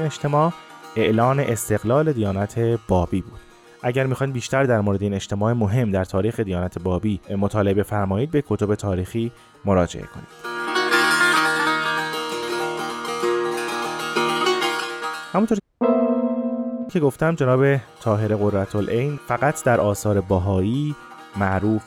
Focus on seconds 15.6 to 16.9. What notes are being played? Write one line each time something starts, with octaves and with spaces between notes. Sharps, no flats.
A#3 B3 C5 E5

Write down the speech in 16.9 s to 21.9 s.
که گفتم جناب طاهر قرةالعین فقط در آثار باهایی معروف